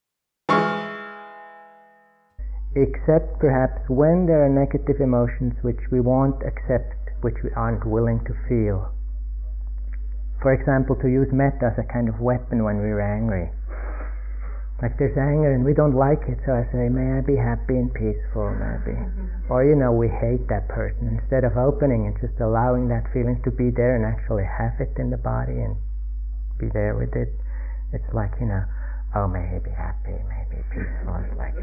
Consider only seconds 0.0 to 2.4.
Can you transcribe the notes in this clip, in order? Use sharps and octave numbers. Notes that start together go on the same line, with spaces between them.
E3 G#3 C#6 F6